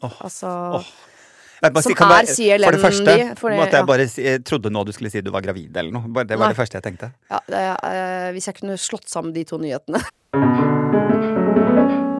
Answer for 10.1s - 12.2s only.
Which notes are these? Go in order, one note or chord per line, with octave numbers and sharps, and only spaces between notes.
C#3
B2
D3
G#3
A3
F#3
G#3
A3
B3
C#4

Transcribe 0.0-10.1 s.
altså åh. Som si- er bare- CLM For det første de, for det- måtte jeg bare si, jeg trodde nå du skulle si du var gravid eller noe. Det var Nei. det første jeg tenkte. ja, det, uh, Hvis jeg kunne slått sammen de to nyhetene.